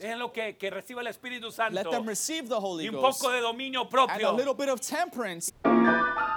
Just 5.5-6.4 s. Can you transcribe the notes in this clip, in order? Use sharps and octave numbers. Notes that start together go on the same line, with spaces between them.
E3 F3 A#3 C4 C#4 D#4
B4 D6 G6 A6
A5 D#6 F6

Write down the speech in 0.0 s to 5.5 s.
Déjenlo que, que reciba el Espíritu Let Santo them receive the Holy y un Ghost poco de dominio and a propio. little bit of temperance.